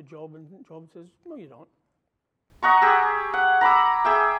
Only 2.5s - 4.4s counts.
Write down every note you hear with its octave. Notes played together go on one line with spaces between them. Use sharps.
D#5 F#5 A#5 C#6
G4 G#4 E6
F#5
A#5 B5 D6 E6
G#4 E5 G5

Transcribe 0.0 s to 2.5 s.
Job, and Job says, No, you don't.